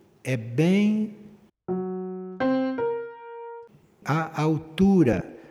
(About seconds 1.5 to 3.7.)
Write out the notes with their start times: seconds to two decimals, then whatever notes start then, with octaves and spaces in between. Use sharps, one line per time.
1.68 F#3
2.40 C4
2.78 A#4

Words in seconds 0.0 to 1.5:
é bem